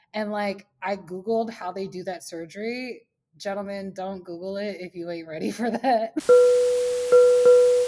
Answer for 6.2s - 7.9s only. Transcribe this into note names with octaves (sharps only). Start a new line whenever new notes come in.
B4
B4
B4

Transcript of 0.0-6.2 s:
And like i googled how they do that surgery. Gentlemen don't google it if you ain't ready for that.